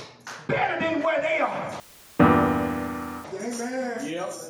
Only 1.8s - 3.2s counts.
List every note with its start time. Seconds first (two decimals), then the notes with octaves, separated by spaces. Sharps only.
2.19 E2 G2 A#2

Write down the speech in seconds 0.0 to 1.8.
better than where they are.